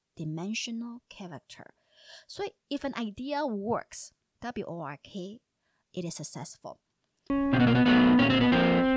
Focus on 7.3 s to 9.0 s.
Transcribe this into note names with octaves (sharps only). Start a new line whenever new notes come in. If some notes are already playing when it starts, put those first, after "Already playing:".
Already playing: C#4
B2 C4
B3
A#3
B3
F#3 A3 B3
A#2 C#4
C4
B3
F3 A#3 C4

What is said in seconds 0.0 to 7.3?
dimensional character. So, if an idea works, W O R K, it is successful.